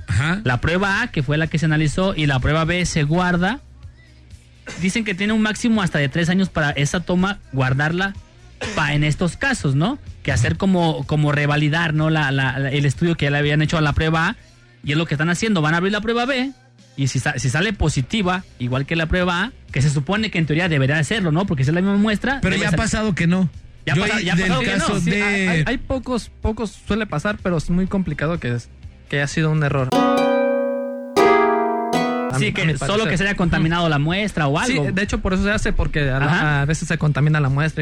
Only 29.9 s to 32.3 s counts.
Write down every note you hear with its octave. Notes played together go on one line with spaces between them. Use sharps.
B3 C#4
G5
A#3 E4 G4 G#4
B3 E5 C#6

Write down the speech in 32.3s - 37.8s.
a Sí, mi- a que mi solo que se haya contaminado la muestra o Sí, algo. de hecho por eso se hace, porque a, la- a veces se contamina la muestra